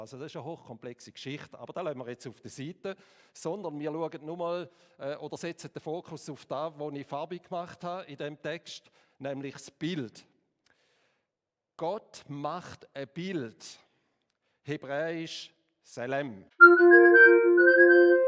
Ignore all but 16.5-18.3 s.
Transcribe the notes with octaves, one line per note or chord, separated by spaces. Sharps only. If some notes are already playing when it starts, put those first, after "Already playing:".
F4 F6
F4 F#6
A#4 G#6
G#6
A#4
G6
F4
F4
C5 F#6
G6
F4
G#6
C5 G6
C5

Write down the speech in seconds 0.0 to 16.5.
Also das ist eine hochkomplexe Geschichte, aber da lassen wir jetzt auf der Seite, sondern wir schauen nur mal äh, oder setzen den Fokus auf das, was ich farbig gemacht habe in dem Text, nämlich das Bild. Gott macht ein Bild Hebräisch Selem.